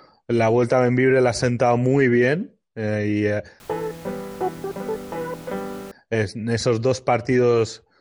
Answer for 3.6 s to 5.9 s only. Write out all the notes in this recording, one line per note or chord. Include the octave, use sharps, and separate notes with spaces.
E3 A4
G3 B3
E3 F#4
G4
G3 B3
A4
E3 B4
G3 B3